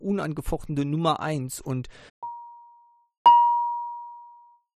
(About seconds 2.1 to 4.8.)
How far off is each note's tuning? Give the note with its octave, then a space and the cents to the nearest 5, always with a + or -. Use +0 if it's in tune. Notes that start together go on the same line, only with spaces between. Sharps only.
A#5 +25
A#5 +35